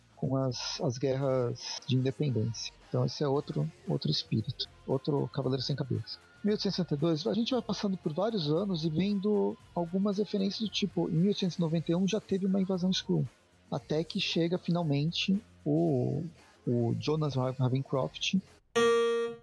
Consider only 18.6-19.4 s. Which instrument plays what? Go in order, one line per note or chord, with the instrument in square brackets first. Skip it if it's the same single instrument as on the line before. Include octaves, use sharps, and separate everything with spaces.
[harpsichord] A#3